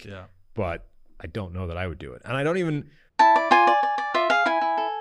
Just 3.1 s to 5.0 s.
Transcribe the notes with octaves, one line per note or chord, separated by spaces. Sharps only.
E4 A5
D5
F4 G#5
D5
D5
D5
F4 E5
G#4 F5
E4 G#5
E4
A4